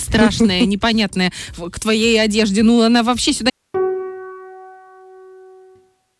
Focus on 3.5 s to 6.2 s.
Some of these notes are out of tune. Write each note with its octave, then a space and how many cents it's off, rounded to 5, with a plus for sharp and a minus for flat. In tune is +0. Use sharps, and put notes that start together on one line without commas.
F#4 +25